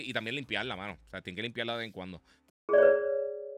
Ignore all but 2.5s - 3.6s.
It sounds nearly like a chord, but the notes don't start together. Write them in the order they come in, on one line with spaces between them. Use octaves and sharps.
G#4 D5 C#5 B4